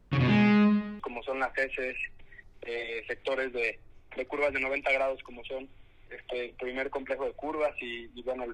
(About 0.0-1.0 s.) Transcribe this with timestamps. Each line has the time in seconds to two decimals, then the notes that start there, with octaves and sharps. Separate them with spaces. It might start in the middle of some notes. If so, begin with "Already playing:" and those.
0.13 C#3
0.20 B2
0.27 G#3